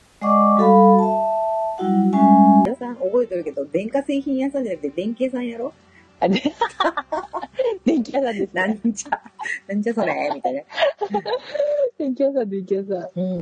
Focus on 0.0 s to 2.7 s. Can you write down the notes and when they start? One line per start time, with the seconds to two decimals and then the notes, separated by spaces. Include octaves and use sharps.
0.22 G#3 D5 D#5 F#5 C#6 D6
0.57 G3 F#4 A4 F5 B5
0.99 E5 A5
1.78 F#3 G3 E4 F#4 F#5
2.13 G3 G#3 C#4 F#4 E5 G#5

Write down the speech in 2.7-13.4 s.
屋さん覚えてるけど、電化製品屋さんじゃなくて電気屋さんやろ？あれ電気屋さんです、ね。なんじゃ、なんじゃそれみたいな。電気屋さん、電気屋さうん。